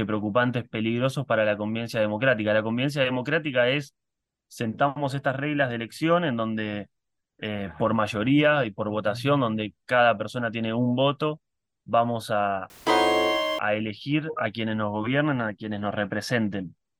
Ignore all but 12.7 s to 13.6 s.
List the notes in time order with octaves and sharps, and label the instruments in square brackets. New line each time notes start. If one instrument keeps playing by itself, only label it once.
[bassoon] F2 [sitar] D#4 [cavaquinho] E4 D#5 F#5 [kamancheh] C#5 C6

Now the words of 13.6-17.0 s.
a elegir a quienes nos gobiernan, a quienes nos representen.